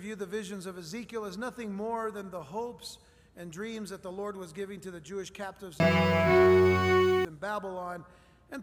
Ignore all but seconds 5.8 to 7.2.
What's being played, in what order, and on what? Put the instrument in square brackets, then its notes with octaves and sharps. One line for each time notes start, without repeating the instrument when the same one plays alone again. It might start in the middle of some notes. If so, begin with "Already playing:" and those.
Already playing: [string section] F#2 E3 E4
F#2 F#4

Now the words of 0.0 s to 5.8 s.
view the visions of Ezekiel as nothing more than the hopes and dreams that the Lord was giving to the Jewish captives